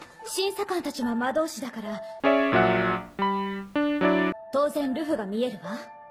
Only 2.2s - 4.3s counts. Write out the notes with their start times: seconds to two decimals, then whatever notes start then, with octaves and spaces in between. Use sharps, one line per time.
2.24 C#4 G#4 C#5 D5 E5
2.52 A#1 A#2 F#3 E5 F#5
3.19 G3 B5
3.76 D4
4.01 F#3 D4 E4 D5